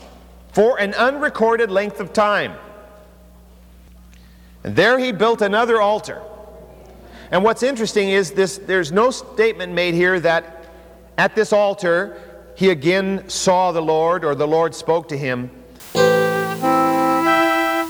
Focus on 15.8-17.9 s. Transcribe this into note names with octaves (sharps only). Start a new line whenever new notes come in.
A1 G4 B4 C5
C4 E4
E5 G5